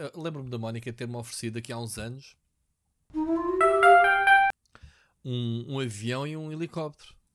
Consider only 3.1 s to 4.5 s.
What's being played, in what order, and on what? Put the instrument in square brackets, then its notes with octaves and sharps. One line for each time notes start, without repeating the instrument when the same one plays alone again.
[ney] D#4
E4
F4
F#4
[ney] G4 [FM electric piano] E5
[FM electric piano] F5
G5
G5